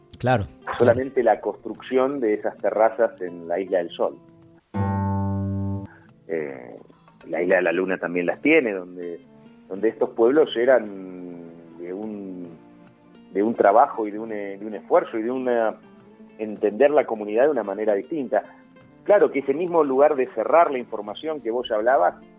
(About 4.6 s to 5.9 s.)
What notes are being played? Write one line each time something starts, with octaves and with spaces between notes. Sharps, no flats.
G2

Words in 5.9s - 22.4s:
Eh, la isla de la Luna también las tiene, donde, donde estos pueblos eran de un de un trabajo y de un, de un esfuerzo y de una entender la comunidad de una manera distinta. Claro que ese mismo lugar de cerrar la información que vos hablabas